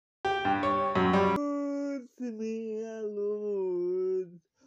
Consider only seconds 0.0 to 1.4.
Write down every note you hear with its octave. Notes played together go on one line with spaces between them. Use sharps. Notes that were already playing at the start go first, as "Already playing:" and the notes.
G4
G2
C#5
F#2
G3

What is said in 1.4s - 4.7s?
minha luz,